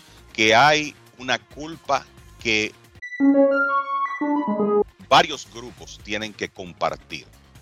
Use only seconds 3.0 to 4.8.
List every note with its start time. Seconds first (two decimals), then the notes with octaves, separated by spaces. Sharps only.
3.02 B6
3.20 C#4
3.34 C#5
3.51 F6
3.68 C#6
3.83 C#6
4.06 B6
4.21 D4
4.36 B5
4.48 G#3
4.60 G#4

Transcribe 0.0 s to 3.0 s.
que hay una culpa que